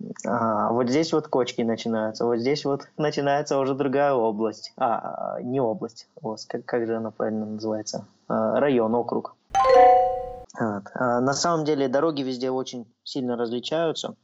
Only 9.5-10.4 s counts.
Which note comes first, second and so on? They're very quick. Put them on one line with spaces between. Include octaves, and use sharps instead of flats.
G5 C6 C5 B4 F#5